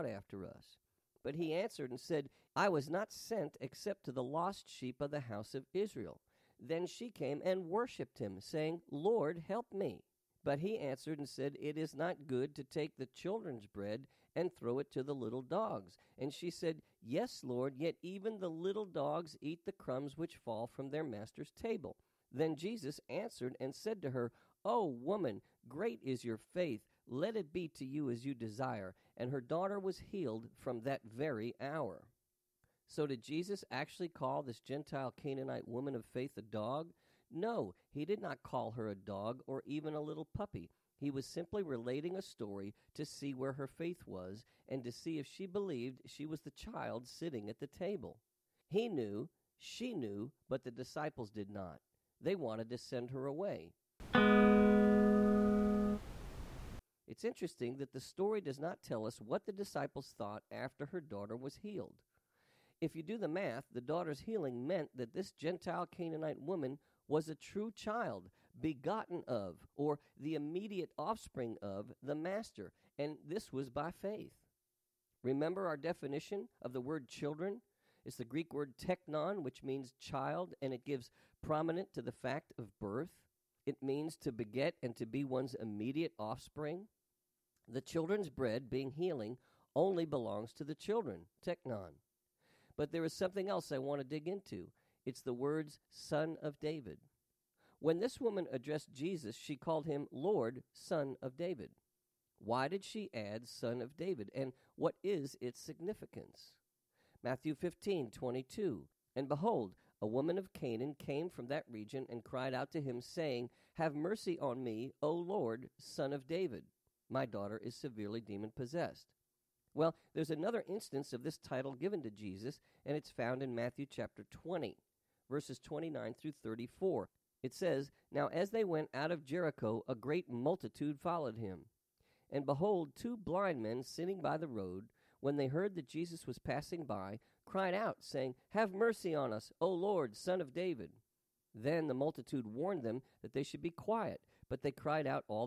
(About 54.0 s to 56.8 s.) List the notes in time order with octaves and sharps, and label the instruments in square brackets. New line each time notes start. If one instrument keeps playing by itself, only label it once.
[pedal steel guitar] G#3 B3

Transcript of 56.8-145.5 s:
It's interesting that the story does not tell us what the disciples thought after her daughter was healed. If you do the math, the daughter's healing meant that this Gentile Canaanite woman was a true child, begotten of, or the immediate offspring of, the Master, and this was by faith. Remember our definition of the word children? It's the Greek word teknon, which means child, and it gives prominent to the fact of birth. It means to beget and to be one's immediate offspring. The children's bread, being healing, only belongs to the children, teknon. But there is something else I want to dig into. It's the words Son of David. When this woman addressed Jesus, she called him Lord, Son of David. Why did she add Son of David, and what is its significance? Matthew 15, 22. And behold, a woman of Canaan came from that region and cried out to him, saying, Have mercy on me, O Lord, Son of David. My daughter is severely demon possessed. Well, there's another instance of this title given to Jesus, and it's found in Matthew chapter 20 verses 29 through 34. It says, Now as they went out of Jericho, a great multitude followed him. And behold, two blind men sitting by the road, when they heard that Jesus was passing by, cried out, saying, Have mercy on us, O Lord, Son of David. Then the multitude warned them that they should be quiet, but they cried out all